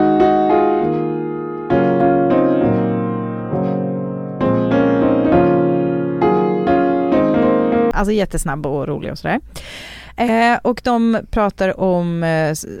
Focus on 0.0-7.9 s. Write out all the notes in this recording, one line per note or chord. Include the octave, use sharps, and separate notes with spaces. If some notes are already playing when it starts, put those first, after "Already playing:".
Already playing: D#3 G#3 D#4 F#4
D#4 F#4
F4 G#4
D#3 A#3
C#3 F#3 A#3 C#4 F4
C#4 F4
C4 D#4
A#2 F#3 A#3
C#3 F#3 A#3
A#2 F3 G#3 C4
A#3 C#4
C4 D#4
D#4
C#3 F3 A#3 C#4 F4
D#3 F#3 A#3 F4 G#4
C#4 F4
D#3 G#3 C4 D#4
A#3
C4
A#3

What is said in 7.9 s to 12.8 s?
Alltså jättesnabb och rolig och sådär. Eh, och de pratar om eh,